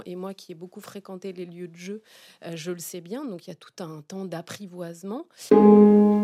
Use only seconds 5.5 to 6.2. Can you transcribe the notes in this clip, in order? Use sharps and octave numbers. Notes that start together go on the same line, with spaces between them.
G#3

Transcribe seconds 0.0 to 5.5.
Et moi, qui ai beaucoup fréquenté les lieux de jeu, euh, je le sais bien. Donc, il y a tout un temps d'apprivoisement.